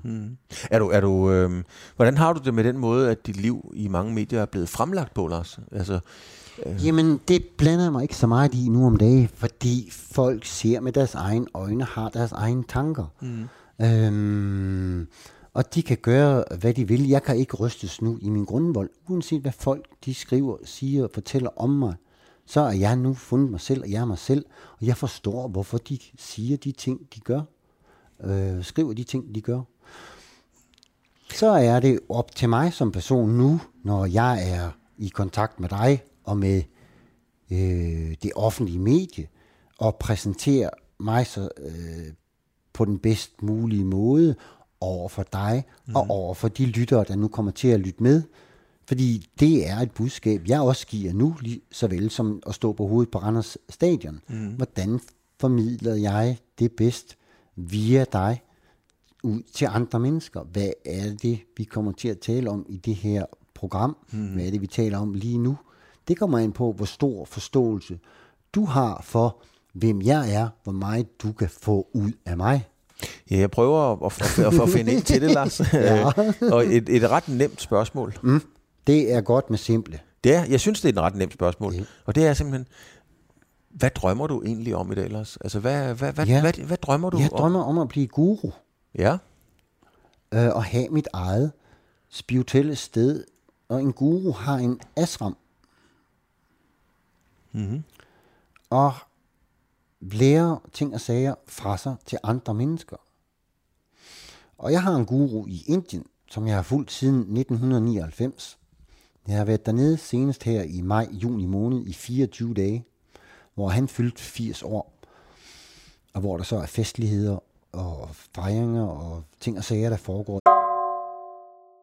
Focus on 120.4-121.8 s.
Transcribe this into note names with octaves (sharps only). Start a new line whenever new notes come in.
F#4 D5 F5 F#5 C6 D#6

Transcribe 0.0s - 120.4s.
Mm. Er du, er du, øh, hvordan har du det med den måde, at dit liv i mange medier er blevet fremlagt på, Lars? Altså, Øh. Jamen, det blander mig ikke så meget i nu om dagen, fordi folk ser med deres egen øjne, har deres egne tanker. Mm. Øhm, og de kan gøre, hvad de vil. Jeg kan ikke rystes nu i min grundvold, uanset hvad folk de skriver, siger og fortæller om mig. Så er jeg nu fundet mig selv, og jeg er mig selv, og jeg forstår, hvorfor de siger de ting, de gør. Øh, skriver de ting, de gør. Så er det op til mig som person nu, når jeg er i kontakt med dig, og med øh, det offentlige medie og præsentere mig så øh, på den bedst mulige måde over for dig mm. og mhm. over for de lyttere, der nu kommer til at lytte med. Fordi det er et budskab, jeg også giver nu, lige så vel som at stå på hovedet på Randers Stadion. Mm. Hvordan formidler jeg det bedst via dig ud til andre mennesker? Hvad er det, vi kommer til at tale om i det her program? Mm. Hvad er det, vi taler om lige nu? Det kommer ind på, hvor stor forståelse du har for, hvem jeg er, hvor meget du kan få ud af mig. Ja, jeg prøver at, at, at, at finde ind til det, Lars. ja. og et, et ret nemt spørgsmål. Mm, det er godt med simple. Det er, jeg synes, det er et ret nemt spørgsmål. Ja. Og det er simpelthen, hvad drømmer du egentlig om i dag, Lars? Altså, hvad, hvad, hvad, ja. hvad, hvad, drømmer du Jeg om? drømmer om at blive guru. Ja. Øh, og have mit eget spirituelle sted. Og en guru har en asram. Mm-hmm. Og lære ting og sager fra sig til andre mennesker. Og jeg har en guru i Indien, som jeg har fulgt siden 1999. Jeg har været dernede senest her i maj-juni måned i 24 dage, hvor han fyldte 80 år, og hvor der så er festligheder og fejringer og ting og sager, der foregår